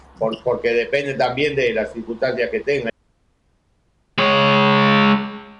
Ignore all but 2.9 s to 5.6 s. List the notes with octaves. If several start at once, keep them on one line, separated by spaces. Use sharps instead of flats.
G#3 C#5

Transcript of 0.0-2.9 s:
por, porque depende también de las circunstancias que tenga.